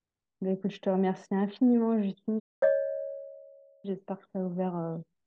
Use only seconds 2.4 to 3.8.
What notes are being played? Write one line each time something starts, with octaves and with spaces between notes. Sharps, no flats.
C#5 D#5